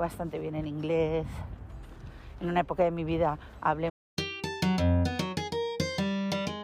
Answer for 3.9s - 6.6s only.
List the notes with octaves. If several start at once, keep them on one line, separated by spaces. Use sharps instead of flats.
G4
A5
F#3
F2
B3
F#3
G#4
A#4
C5
G3
G3
G#3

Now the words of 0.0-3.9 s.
bastante bien en inglés. En una época de mi vida hablé